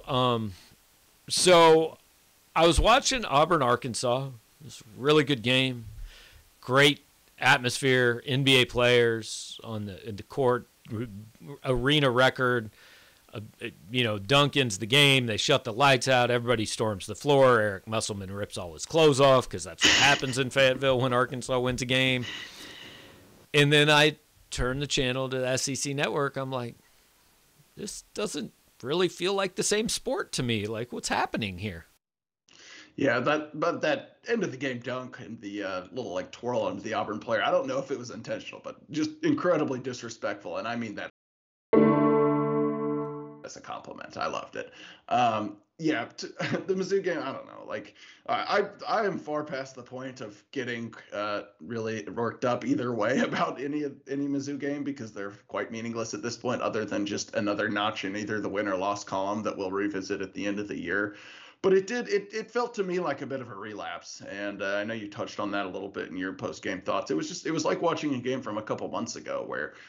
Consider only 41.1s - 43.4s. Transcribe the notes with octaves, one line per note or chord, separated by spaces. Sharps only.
D3 A3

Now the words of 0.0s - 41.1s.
Um, so I was watching Auburn, Arkansas. This really good game, great atmosphere, NBA players on the the court, arena record. Uh, you know, Duncan's the game. They shut the lights out. Everybody storms the floor. Eric Musselman rips all his clothes off because that's what happens in Fayetteville when Arkansas wins a game. And then I turn the channel to the SEC network. I'm like, this doesn't really feel like the same sport to me. Like, what's happening here? Yeah, that but that end of the game dunk and the uh, little like twirl onto the Auburn player. I don't know if it was intentional, but just incredibly disrespectful, and I mean that